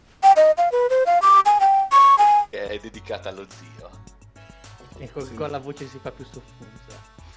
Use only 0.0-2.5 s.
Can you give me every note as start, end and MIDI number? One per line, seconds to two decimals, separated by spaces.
0.23 0.32 79
0.36 0.51 75
0.58 0.71 77
0.72 0.89 71
0.90 1.04 72
1.06 1.21 77
1.22 1.40 86
1.46 1.58 80
1.60 1.81 79
1.92 2.18 85
2.18 2.40 80